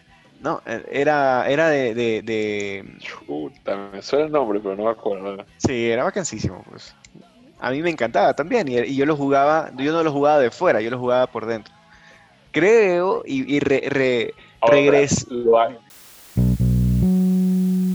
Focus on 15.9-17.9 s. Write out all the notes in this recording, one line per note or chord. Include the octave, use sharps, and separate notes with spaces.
B1
B1
F#3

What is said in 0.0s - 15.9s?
No, era, era de, de, me suena el nombre, pero no me acuerdo. Sí, era vacancísimo, pues. A mí me encantaba también, y, yo lo jugaba, yo no lo jugaba de fuera, yo lo jugaba por dentro. Creo, y, re, regreso.